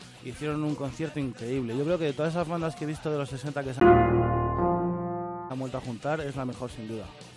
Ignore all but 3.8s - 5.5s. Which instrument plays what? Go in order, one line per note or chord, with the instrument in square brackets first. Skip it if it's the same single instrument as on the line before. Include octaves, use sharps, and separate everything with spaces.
[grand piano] D#1 [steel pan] F4
[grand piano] F3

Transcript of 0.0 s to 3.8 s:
hicieron un concierto increíble. Yo creo que de todas esas bandas que he visto de los 60 que se